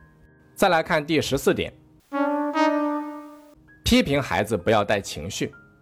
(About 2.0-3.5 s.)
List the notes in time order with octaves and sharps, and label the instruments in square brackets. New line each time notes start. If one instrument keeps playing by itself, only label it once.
[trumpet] C#4 [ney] D4
[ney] D4 [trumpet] D#4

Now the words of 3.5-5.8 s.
批评孩子不要带情绪。